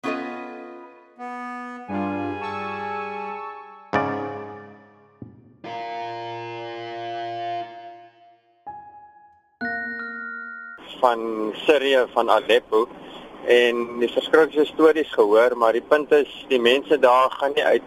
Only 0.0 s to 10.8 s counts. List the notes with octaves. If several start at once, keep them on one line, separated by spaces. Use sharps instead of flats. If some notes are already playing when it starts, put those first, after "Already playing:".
B3 C#4 F4 A4 B4 D#5
B3
G2 G3 D4 F4 G#4 G#5
A5 C#6 E6
G#2 C#3 D5
F4 A#4
G#5
A#3 F5 F#6 A#6
F6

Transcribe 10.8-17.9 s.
van Sirië van Aleppo en die verskriklike stories gehoor, maar die punt is die mense daar gaan nie uit